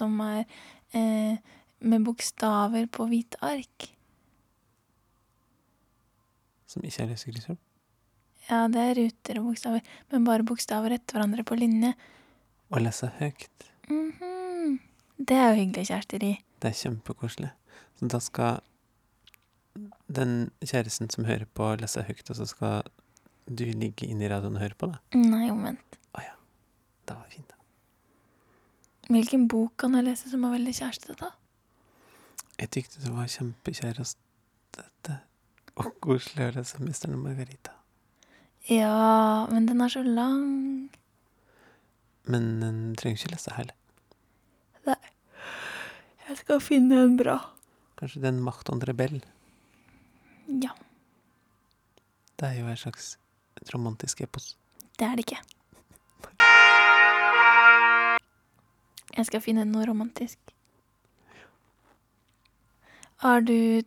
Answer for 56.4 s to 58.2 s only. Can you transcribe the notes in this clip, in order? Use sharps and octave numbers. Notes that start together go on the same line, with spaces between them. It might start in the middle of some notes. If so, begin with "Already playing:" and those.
Already playing: G#3 F4 A#4
A#3 F4 A#4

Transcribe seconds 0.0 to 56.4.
som er eh, med bokstaver på hvite ark. Som ikke er løse kryssord. Ja, det er ruter og bokstaver, men bare bokstaver etter hverandre på linje. Og lese høyt. Mhm. Det er jo hyggelig kjæresteri. Det er kjempekoselig. Så da skal den kjæresten som hører på, lese høyt, og så skal du ligge inne i radioen og høre på, da. Nei, omvendt. Det var fint, da. Hvilken bok kan jeg lese som er veldig kjærestete, da? Jeg tykte det var kjempekjærestete og koselig å lese 'Mesteren og Margarita'. Ja, men den er så lang. Men den trenger ikke lese hele. Jeg skal finne en bra. Kanskje den en rebell'. Ja, Det er jo en slags et romantisk epos. det er det ikke.